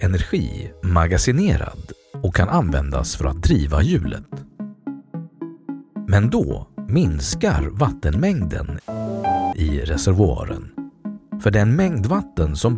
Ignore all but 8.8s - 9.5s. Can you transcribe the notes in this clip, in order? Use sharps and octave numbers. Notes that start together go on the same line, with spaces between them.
A2 E5
G3
F#2 G5